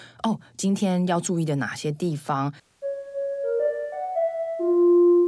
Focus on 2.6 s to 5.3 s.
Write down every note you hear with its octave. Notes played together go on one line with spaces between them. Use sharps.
C#5
C#5
A#4
D5
F#5
E5
F4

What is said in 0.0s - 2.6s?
哦，今天要注意的哪些地方？